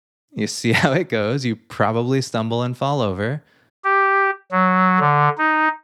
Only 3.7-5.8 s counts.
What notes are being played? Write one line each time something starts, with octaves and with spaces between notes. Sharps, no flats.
G4
F#3
D3
D#4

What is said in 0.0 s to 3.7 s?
you see how it goes, you probably stumble and fall over,